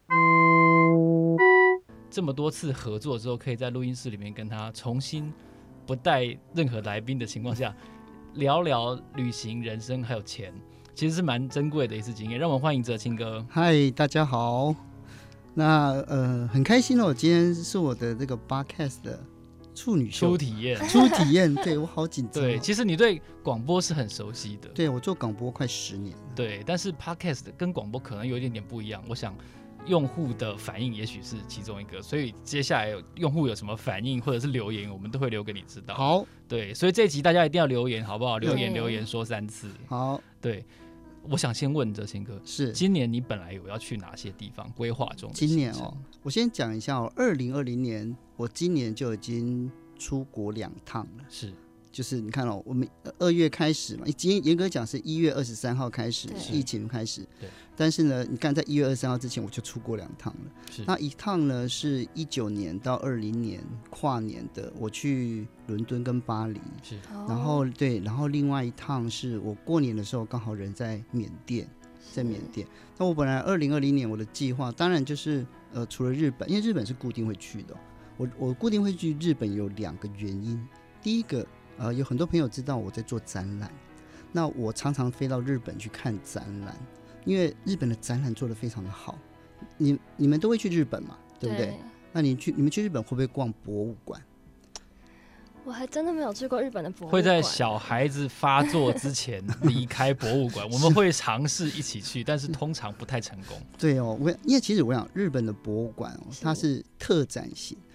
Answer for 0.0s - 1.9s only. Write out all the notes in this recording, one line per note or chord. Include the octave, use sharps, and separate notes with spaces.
E3 C6
F#4 B5